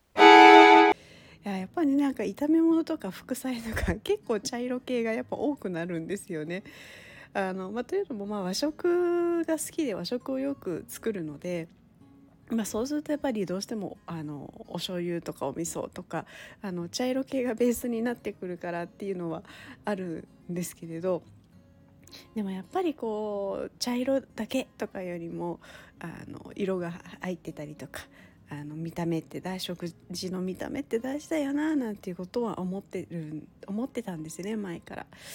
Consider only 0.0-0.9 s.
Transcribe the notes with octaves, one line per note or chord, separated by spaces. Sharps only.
E4 G#4 A4 F#5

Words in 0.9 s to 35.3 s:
いややっぱりなんか炒め物とか副菜とか 結構茶色系がやっぱ多くなるんですよね。あのまあ、というのもまあ和食が好きで和食をよく作るのでまあ、そうするとやっぱりどうしてもあのお醤油とかお味噌とかあの茶色系がベースになってくるからっていうのはあるんですけれどでもやっぱりこう茶色だけとかよりもあの色が入ってたりとかあの見た目って大食事の見た目って大事だよななんていうことは思ってる思ってたんですね前から。